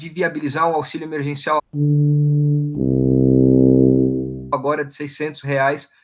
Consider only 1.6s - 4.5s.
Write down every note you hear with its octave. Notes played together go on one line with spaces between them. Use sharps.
D3
C2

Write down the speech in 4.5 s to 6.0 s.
agora de 600 reais